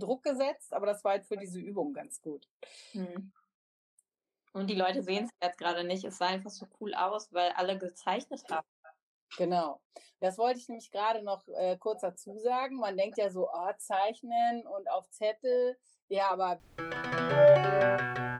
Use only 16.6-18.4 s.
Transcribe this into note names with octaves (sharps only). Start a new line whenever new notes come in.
E3
B3
E3
B3
E3
B3
C#3 D4
C#3
F#4
G3
B2
B2
B2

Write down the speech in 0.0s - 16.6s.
Druck gesetzt, aber das war halt für diese Übung ganz gut. Hm. Und die Leute sehen es jetzt gerade nicht. Es sah einfach so cool aus, weil alle gezeichnet haben. Genau. Das wollte ich nämlich gerade noch äh, kurz dazu sagen. Man denkt ja so, ah, zeichnen und auf Zettel. Ja, aber